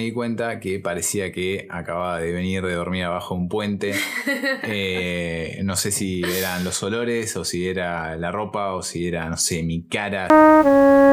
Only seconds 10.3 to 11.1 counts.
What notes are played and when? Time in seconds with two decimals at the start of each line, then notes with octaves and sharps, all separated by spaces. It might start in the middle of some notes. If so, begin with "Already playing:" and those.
Already playing: D#4
10.64 C#4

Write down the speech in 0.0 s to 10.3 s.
di cuenta que parecía que acababa de venir de dormir abajo un puente. Eh, no sé si eran los olores o si era la ropa o si era, no sé, mi cara